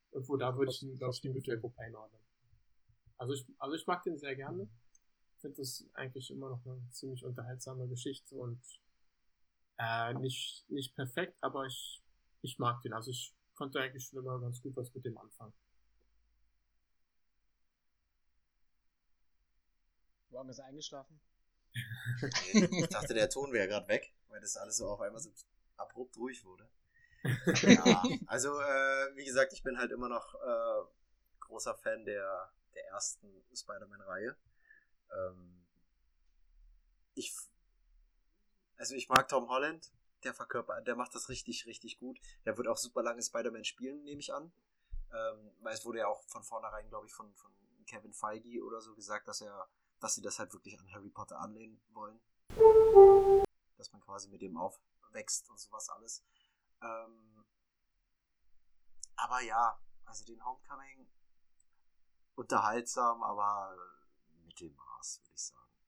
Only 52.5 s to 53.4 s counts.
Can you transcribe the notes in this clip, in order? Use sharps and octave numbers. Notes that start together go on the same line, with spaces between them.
A4
G4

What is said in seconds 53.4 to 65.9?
Dass man quasi mit dem aufwächst und sowas alles. Ähm, aber ja, also den Homecoming unterhaltsam, aber Mittelmaß, würde ich sagen.